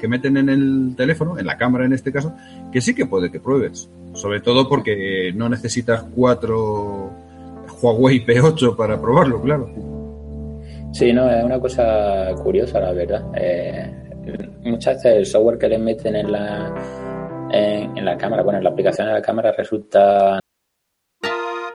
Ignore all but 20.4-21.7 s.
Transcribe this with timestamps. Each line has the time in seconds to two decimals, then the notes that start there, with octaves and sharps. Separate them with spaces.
21.23 F4 A#4 E5 A5 A#5 D#6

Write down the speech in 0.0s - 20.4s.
que meten en el teléfono, en la cámara en este caso, que sí que puede que pruebes. Sobre todo porque no necesitas cuatro Huawei P8 para probarlo, claro. Sí, no, es una cosa curiosa, la verdad. Eh, muchas veces el software que le meten en la, en, la cámara, bueno, en la aplicación de la cámara resulta,